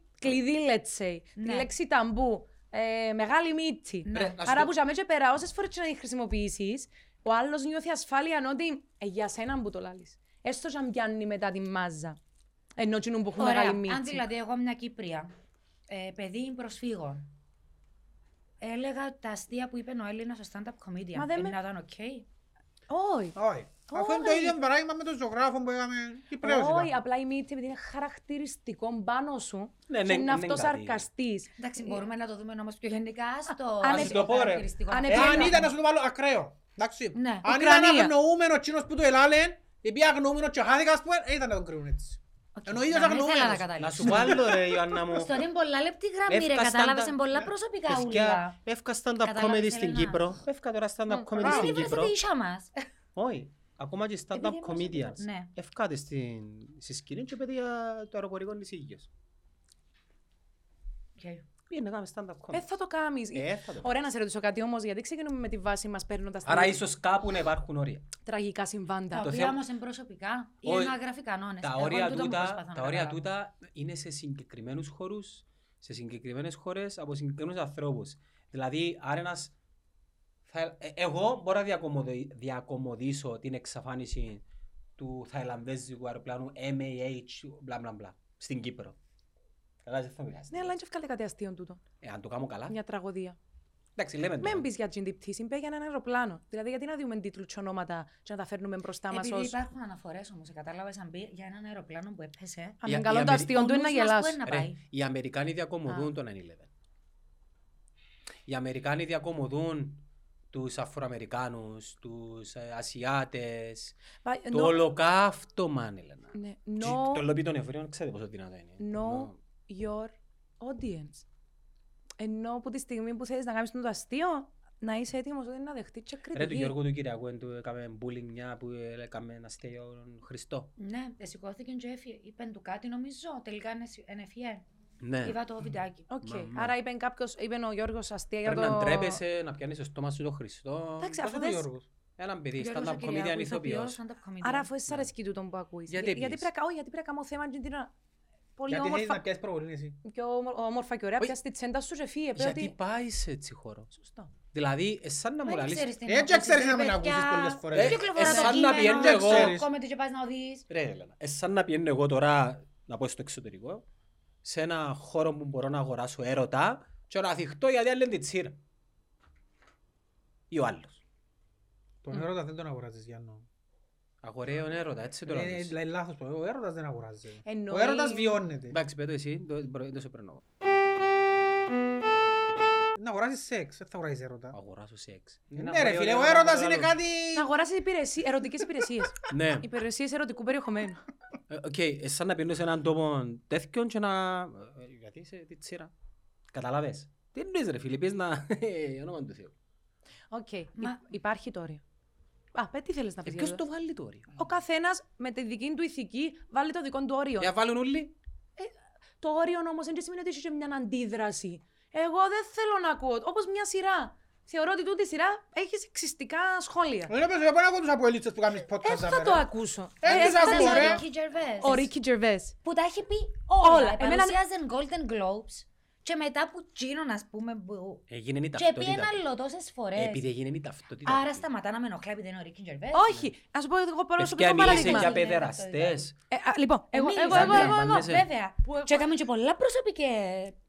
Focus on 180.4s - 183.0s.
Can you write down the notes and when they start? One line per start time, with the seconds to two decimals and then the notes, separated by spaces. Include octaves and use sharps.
180.63 G4
180.99 G4
181.70 B3
182.03 A4
182.58 A4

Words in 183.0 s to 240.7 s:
Να αγοράζεις σεξ, δεν θα αγοράζεις έρωτα. Αγοράσω σεξ. Ναι ρε φίλε, ο έρωτας είναι κάτι... Να αγοράσεις υπηρεσίες, ερωτικές υπηρεσίες. Ναι. Υπηρεσίες ερωτικού περιεχομένου. Ε, Οκ, εσάν να πιένω σε έναν τόπο τέτοιον και να... ε, Γιατί είσαι τη τσίρα. Καταλάβες; Τι εννοείς ρε φίλε, πιες να... ε, Όνομα του Θεού. Οκ. Μα- Υ- Υπάρχει το όριο. Α, πέ, τι θέλεις να Ε, πεις. Ποιος για το βάλει το όριο; Ο καθένας με τη δική του ηθική βάλει το δικό του όριο. Για βάλουν όλοι; Ε, το όριο όμως δεν σημαίνει ότι έχει και μια αντίδραση. Εγώ δεν θέλω να ακούω, όπως μια σειρά. Θεωρώ ότι τούτη η σειρά έχει σεξιστικά σχόλια. Δεν πες, εγώ να ακούω τους αποελίτσες που κάνεις podcast. Ε, θα δάμε, το ρε. ακούσω. Ε, τους θα ακούω, το- ρε. Ο Ricky Gervais. Ο Ρίκι Τζερβές. Που τα έχει πει όλα. Όλα. όλα. Εμένα- Παρουσιάζαν Golden Globes και μετά που τσίνον ας πούμε που... Έγινε η Και ταυτότητα. πήγαινε άλλο τόσες φορές. Επειδή έγινε η ταυτότητα. Άρα σταματά να με ενοχλεί επειδή είναι ο Ricky Gervais. Όχι, ας σου πω εγώ Παιδιά, προσωπικό μίλησε παράδειγμα. για Είναι παιδεραστές. Ε, α, λοιπόν, εγώ, Μίλησα, εγώ, εγώ, ναι. εγώ, εγώ, Φαντάζεσαι. Βέβαια. Που- Και έκαμε και πολλά προσωπικές...